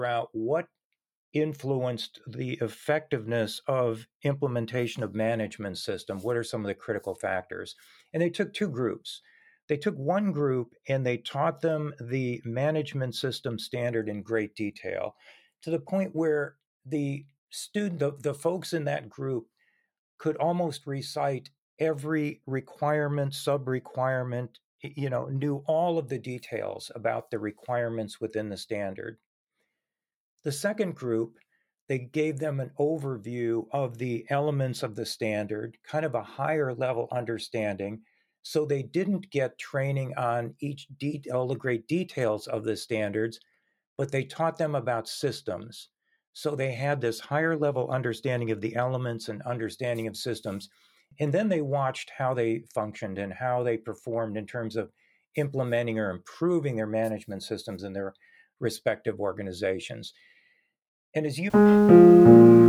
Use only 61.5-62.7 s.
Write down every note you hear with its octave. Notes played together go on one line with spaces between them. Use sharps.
G#3
F3
A#2